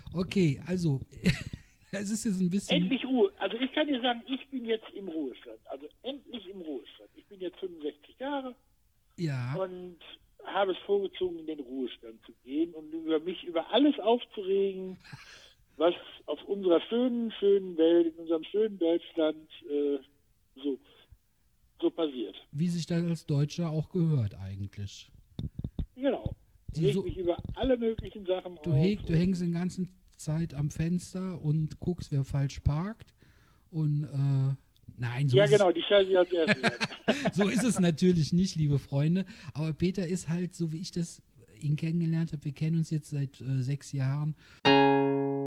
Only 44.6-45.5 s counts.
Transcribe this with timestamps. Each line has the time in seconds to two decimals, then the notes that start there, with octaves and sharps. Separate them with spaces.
44.65 C#3 G#5 A#5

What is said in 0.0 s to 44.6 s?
okay, also, es ist jetzt ein bisschen. Endlich Ruhe. Also ich kann dir sagen, ich bin jetzt im Ruhestand. Also endlich im Ruhestand. Ich bin jetzt 65 Jahre Ja, und habe es vorgezogen, in den Ruhestand zu gehen und über mich über alles aufzuregen, was auf unserer schönen, schönen Welt, in unserem schönen Deutschland äh, so, so passiert. wie sich das als Deutscher auch gehört eigentlich. Genau. Ich Die so- mich über alle möglichen Sachen Du, häng, du hängst die ganze Zeit am Fenster und guckst, wer falsch parkt. Und, äh, nein, so ja, genau, die ich als erstes. so ist es natürlich nicht, liebe Freunde. Aber Peter ist halt, so wie ich das ihn kennengelernt habe, wir kennen uns jetzt seit äh, sechs Jahren,